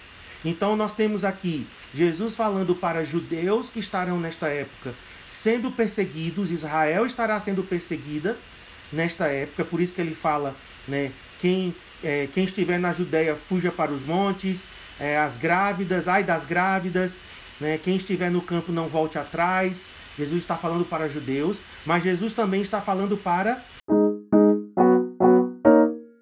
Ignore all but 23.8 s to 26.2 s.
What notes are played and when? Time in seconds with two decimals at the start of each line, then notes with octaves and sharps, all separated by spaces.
23.88 G#3 D#4 G#4
24.32 G#3 D#4 G#4
24.77 F#3 B3 F#4
25.20 F#3 B3 F#4
25.65 A#3 D#4 A#4 C#5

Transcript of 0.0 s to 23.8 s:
Então nós temos aqui Jesus falando para judeus que estarão nesta época sendo perseguidos, Israel estará sendo perseguida nesta época, por isso que ele fala, né, quem é, quem estiver na Judéia, fuja para os montes. É, as grávidas, ai das grávidas. Né? Quem estiver no campo, não volte atrás. Jesus está falando para judeus, mas Jesus também está falando para